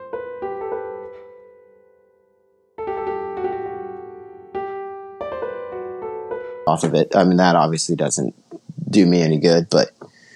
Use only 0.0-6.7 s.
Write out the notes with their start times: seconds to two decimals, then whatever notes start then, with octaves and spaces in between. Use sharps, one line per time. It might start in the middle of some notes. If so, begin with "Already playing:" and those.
Already playing: C5
0.13 B4
0.42 G4
0.61 A4
0.72 B4
2.78 A4
2.87 G4
2.97 A4
3.07 G4
3.37 F#4
3.44 G4
3.52 F#4
3.66 F#4
4.55 G4
5.21 D5
5.32 C5
5.42 B4
5.72 F#4
6.02 A4
6.31 B4